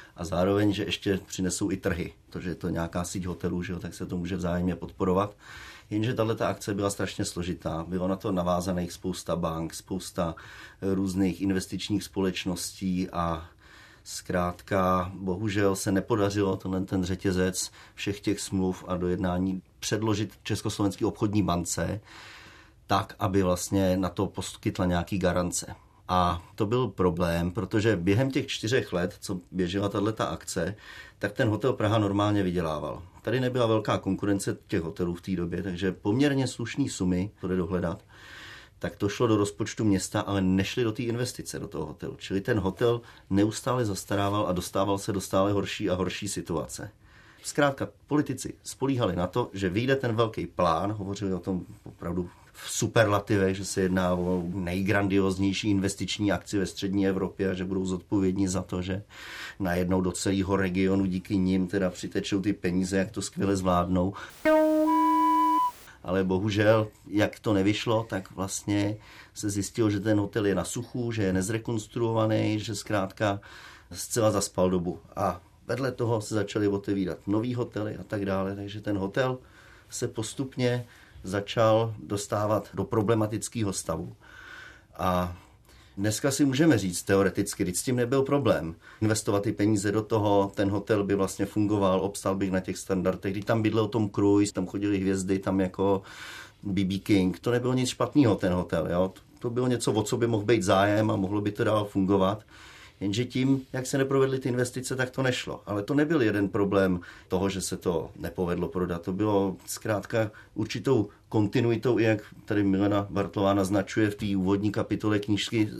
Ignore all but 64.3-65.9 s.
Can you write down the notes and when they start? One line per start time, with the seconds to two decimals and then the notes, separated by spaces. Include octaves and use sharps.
64.45 D#4 D#5
64.86 B5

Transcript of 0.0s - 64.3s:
a zároveň, že ještě přinesou i trhy, protože je to nějaká síť hotelů, že jo, tak se to může vzájemně podporovat. Jenže tahle akce byla strašně složitá. Bylo na to navázaných spousta bank, spousta různých investičních společností a Zkrátka, bohužel se nepodařilo tenhle ten řetězec všech těch smluv a dojednání předložit Československé obchodní bance tak, aby vlastně na to poskytla nějaký garance. A to byl problém, protože během těch čtyřech let, co běžela tato akce, tak ten hotel Praha normálně vydělával. Tady nebyla velká konkurence těch hotelů v té době, takže poměrně slušné sumy, to jde dohledat, tak to šlo do rozpočtu města, ale nešly do té investice do toho hotelu. Čili ten hotel neustále zastarával a dostával se do stále horší a horší situace. Zkrátka, politici spolíhali na to, že vyjde ten velký plán, hovořili o tom opravdu v superlativech, že se jedná o nejgrandioznější investiční akci ve střední Evropě a že budou zodpovědní za to, že najednou do celého regionu díky nim teda přitečou ty peníze, jak to skvěle zvládnou,